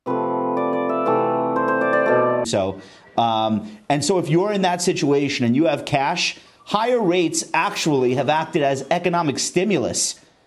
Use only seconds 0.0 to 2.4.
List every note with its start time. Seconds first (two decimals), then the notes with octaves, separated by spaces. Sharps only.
0.06 C3 F3 A3 B4
0.57 D5
0.73 D5
0.89 E5
1.06 C3 E3 A3
1.56 C5
1.68 C5
1.81 D5
1.93 D5
2.06 B2 A3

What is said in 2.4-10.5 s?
so. Um, and so if you're in that situation and you have cash, higher rates actually have acted as economic stimulus.